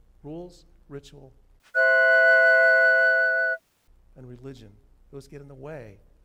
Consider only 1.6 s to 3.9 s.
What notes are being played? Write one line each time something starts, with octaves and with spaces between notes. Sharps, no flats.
C5 E5 F#6